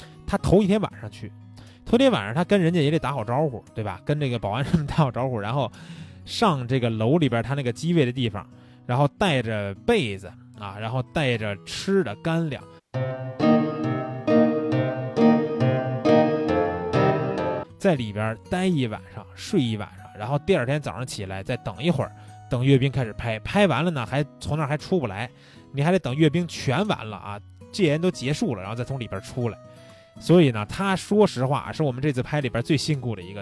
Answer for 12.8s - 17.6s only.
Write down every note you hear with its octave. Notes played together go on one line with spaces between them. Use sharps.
C3
D#3 A#3 D#4
C3
D#3 A#3 D#4
C3
D#3 A#3 D#4
C3
D#3 A#3 D#4
F2
C3 D#3 G3
F2